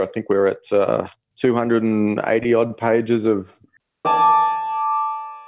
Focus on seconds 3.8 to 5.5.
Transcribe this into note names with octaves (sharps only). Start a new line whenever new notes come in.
D5 G#5 A5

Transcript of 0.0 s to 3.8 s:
I think we're at uh, 280 odd pages of